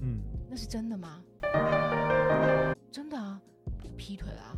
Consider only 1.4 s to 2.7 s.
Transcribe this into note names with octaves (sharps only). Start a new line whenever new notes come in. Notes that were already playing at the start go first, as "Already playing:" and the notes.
D5
D#2 D#3 D#5
D5
A#4
C5
D2 C3 D#3 D#5
C5
D5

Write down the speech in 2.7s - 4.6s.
真的啊，劈腿了、啊。